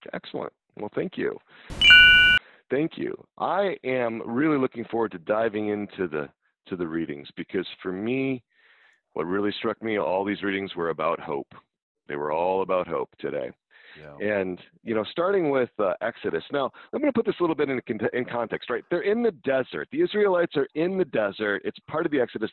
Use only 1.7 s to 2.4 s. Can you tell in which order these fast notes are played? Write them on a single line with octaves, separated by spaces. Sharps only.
F#7 D7 F7 F#6